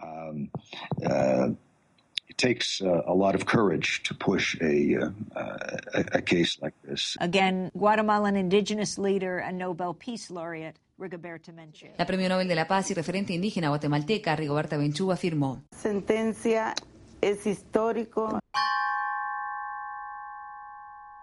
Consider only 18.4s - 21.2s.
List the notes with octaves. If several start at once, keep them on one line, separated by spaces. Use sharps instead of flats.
G#5 C6 C#6 G6 A6 A#6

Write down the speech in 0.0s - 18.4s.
Um, uh, it takes uh, a lot of courage to push a, uh, a, a case like this. Again, Guatemalan indigenous leader and Nobel Peace Laureate Rigoberta Menchú. La Premio Nobel de la Paz y referente indígena guatemalteca Rigoberta Menchú afirmó: Sentencia es histórico.